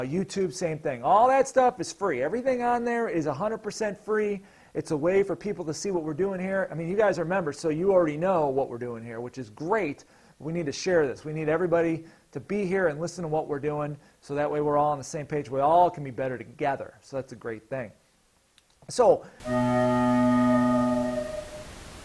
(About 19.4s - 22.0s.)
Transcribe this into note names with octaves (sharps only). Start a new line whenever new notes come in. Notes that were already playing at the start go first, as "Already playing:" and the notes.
B2 B3 D#5